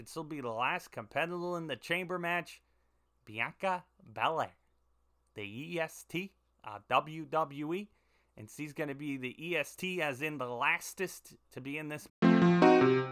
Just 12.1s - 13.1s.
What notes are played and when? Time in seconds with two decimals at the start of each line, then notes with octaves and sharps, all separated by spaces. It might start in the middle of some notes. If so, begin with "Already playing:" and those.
12.22 F3 A3 C4
12.42 F3
12.62 C4 D#4 F#4
12.81 C3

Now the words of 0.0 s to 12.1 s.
It'd still be the last competitor in the chamber match, Bianca Belair the EST, uh, WWE, and she's going to be the EST as in the lastest to be in this